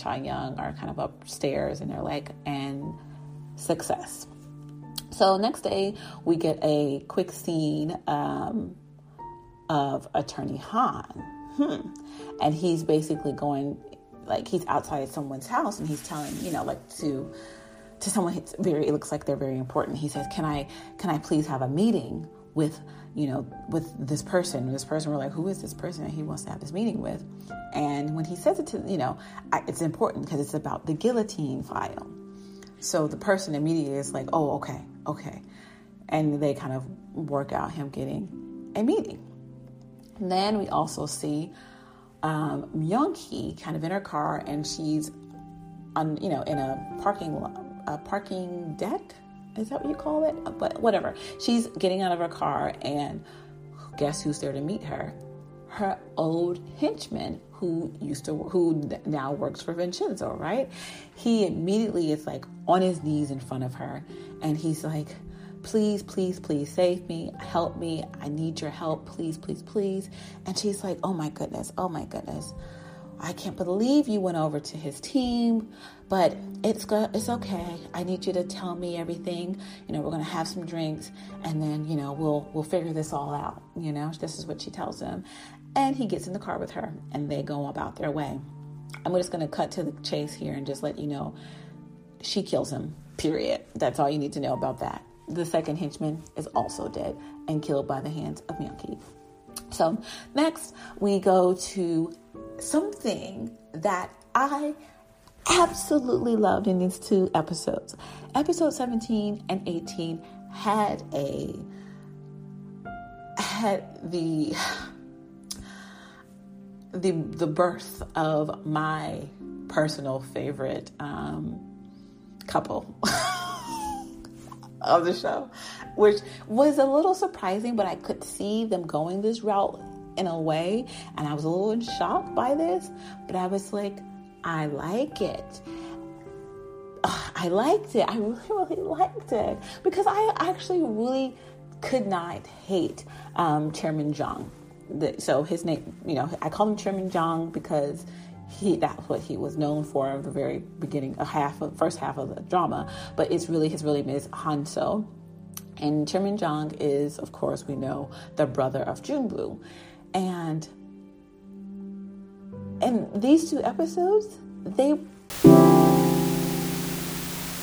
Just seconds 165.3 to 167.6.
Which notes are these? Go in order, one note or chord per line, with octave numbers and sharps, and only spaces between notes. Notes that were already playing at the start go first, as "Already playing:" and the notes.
D3 F3 C4 C#4 E4 G4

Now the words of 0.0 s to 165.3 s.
Cha Young are kind of upstairs and they're like, and success. So, next day, we get a quick scene um, of Attorney Han hmm. And he's basically going, like, he's outside someone's house and he's telling, you know, like to, to someone it's very, it looks like they're very important. He says, can I, can I please have a meeting with, you know, with this person? And this person, we're like, who is this person that he wants to have this meeting with? And when he says it to, you know, I, it's important because it's about the guillotine file. So the person immediately is like, oh, okay, okay. And they kind of work out him getting a meeting. Then we also see um, Myung Hee kind of in her car, and she's on, you know, in a parking a parking deck. Is that what you call it? But whatever. She's getting out of her car, and guess who's there to meet her? Her old henchman, who used to, who now works for Vincenzo, right? He immediately is like on his knees in front of her, and he's like please, please, please save me, help me. I need your help, please, please, please. And she's like, oh my goodness, oh my goodness. I can't believe you went over to his team, but it's go- it's okay. I need you to tell me everything. You know, we're gonna have some drinks, and then you know we'll we'll figure this all out. You know, this is what she tells him, and he gets in the car with her, and they go about their way. I'm just gonna cut to the chase here and just let you know, she kills him. Period. That's all you need to know about that. The second henchman is also dead and killed by the hands of Myung-hee. So next we go to something that I absolutely loved in these two episodes. Episode 17 and 18 had a had the the the birth of my personal favorite um, couple of the show, which was a little surprising, but I could see them going this route in a way. And I was a little shocked by this, but I was like, I like it. I liked it. I really, really liked it because I actually really could not hate um, Chairman Jung. The, so his name, you know, I call him Chairman Jung because he that's what he was known for in the very beginning, a half of first half of the drama. But it's really his really name is Hanso. And Chairman Jung is, of course, we know the brother of Junwoo. And in these two episodes, they